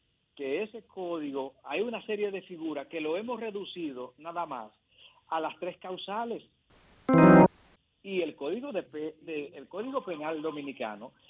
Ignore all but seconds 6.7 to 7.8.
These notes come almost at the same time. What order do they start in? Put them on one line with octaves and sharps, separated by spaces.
C4 E3 D#4 F#3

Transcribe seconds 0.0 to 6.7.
que ese código, hay una serie de figuras que lo hemos reducido nada más a las tres causales